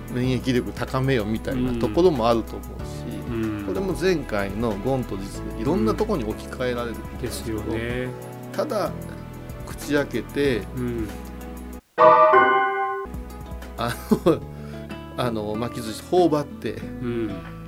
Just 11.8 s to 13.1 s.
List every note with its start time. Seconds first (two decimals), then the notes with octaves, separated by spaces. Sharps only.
11.98 B4 D#5 A5 B5 C#6 D6
12.32 G4 C6 F#6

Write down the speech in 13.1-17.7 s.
あのあの巻き寿司頬張ってうん。